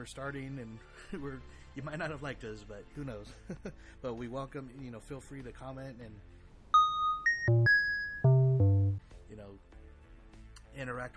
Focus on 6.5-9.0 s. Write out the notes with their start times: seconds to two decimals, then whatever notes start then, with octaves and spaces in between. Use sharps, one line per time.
6.74 D#6
7.26 A#6
7.48 A#2
7.66 G#6
8.24 C3
8.60 G2